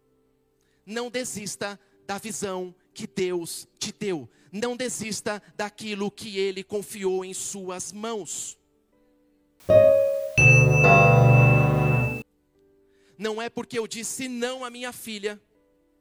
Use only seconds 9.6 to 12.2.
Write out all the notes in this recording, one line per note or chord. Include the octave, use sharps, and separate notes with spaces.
C#5 D#5
D2 B2 E7
G2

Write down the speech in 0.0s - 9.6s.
Não desista da visão que Deus te deu. Não desista daquilo que ele confiou em suas mãos.